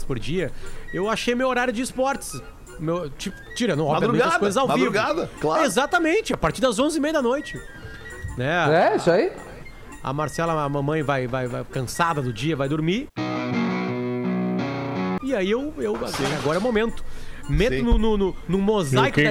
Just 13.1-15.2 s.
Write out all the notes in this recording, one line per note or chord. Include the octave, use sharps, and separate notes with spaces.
B2 D#4
B3
F#3 A#3
B3
B2
F#3
B2 C#4
F#3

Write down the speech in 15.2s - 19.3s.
E aí eu, eu assim, agora é o momento. Meto Sim. no, no, no, no mosaico da?